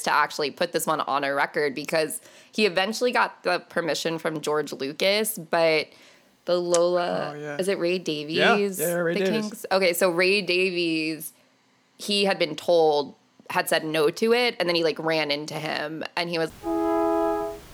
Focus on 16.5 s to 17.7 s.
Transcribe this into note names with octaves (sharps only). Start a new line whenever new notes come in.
E4 G#4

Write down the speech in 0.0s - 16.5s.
to actually put this one on a record because he eventually got the permission from George Lucas, but the Lola Oh, yeah. is it Ray Davies? Yeah, yeah, Ray the Davies. Kinks? Okay, so Ray Davies, he had been told had said no to it and then he like ran into him and he was